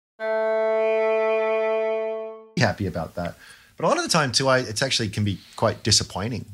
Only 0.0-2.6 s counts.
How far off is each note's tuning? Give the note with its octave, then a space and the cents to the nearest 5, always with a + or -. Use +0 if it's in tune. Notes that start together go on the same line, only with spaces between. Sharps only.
A3 +5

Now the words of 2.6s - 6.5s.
happy about that. But a lot of the time too, I, it's actually can be quite disappointing.